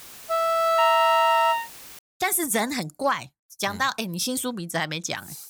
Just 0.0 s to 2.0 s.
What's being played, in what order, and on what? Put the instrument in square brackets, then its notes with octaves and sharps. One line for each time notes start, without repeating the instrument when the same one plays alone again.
[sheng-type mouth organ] E5
[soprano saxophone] A#5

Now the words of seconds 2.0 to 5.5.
但是人很怪，讲到哎，你新书名字还没讲哎，